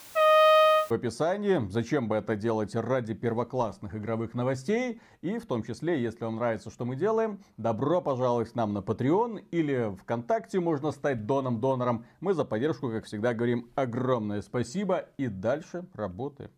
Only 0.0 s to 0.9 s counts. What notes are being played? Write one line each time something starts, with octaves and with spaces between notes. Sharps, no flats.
D#5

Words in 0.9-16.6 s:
описании. Зачем бы это делать ради первоклассных игровых новостей? И в том числе, если вам нравится, что мы делаем, добро пожаловать к нам на Patreon или ВКонтакте можно стать доном-донором. Мы за поддержку, как всегда, говорим огромное спасибо и дальше работаем.